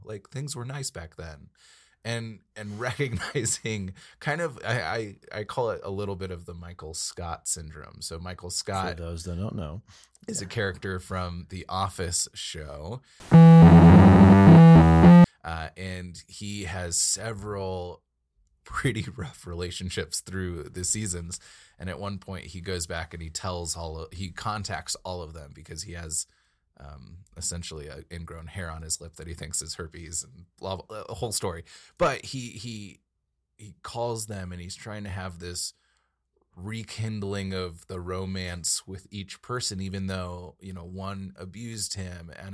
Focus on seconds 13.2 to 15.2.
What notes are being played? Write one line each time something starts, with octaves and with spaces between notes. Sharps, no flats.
E3
F2
G2
G2
E3
E2
F3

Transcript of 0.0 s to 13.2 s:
like things were nice back then. And and recognizing kind of I, I I call it a little bit of the Michael Scott syndrome. So Michael For Scott those that don't know, is a character from the Office show,